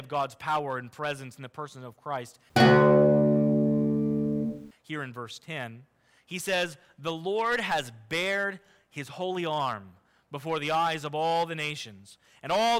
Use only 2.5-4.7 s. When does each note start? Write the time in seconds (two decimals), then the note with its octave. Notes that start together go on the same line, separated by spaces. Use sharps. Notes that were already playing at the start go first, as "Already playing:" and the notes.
2.56 D2 F#4